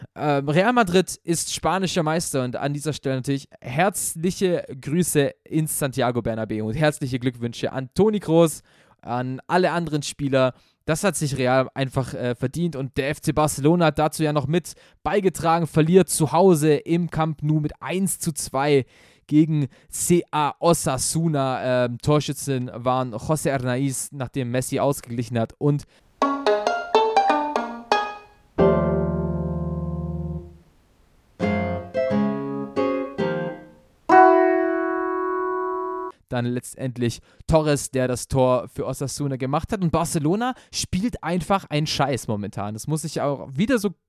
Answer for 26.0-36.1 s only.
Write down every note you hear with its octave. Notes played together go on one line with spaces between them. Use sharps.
C#4
G#3
F5
A4
G5
D4
A#3
G#4
D#2 F3 A3 G4 C5 D5
F#2 F3 G#3 F#4 F5
C5 E5
C#3 G#3 C#4
C#4 F#4 G#4 C5 C#5
D#3 F3 A#3 D#4 G4
E4 F#4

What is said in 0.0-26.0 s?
Äh, Real Madrid ist spanischer Meister und an dieser Stelle natürlich herzliche Grüße ins Santiago Bernabeu und herzliche Glückwünsche an Toni Kroos, an alle anderen Spieler das hat sich Real einfach äh, verdient und der FC Barcelona hat dazu ja noch mit beigetragen, verliert zu Hause im Camp Nou mit 1 zu 2 gegen CA Osasuna. Ähm, Torschützen waren José Arnaiz, nachdem Messi ausgeglichen hat und